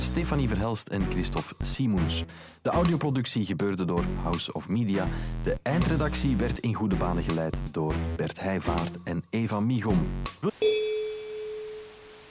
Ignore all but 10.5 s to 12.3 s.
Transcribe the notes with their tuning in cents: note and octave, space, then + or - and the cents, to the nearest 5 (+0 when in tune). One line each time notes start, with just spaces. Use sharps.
A4 -45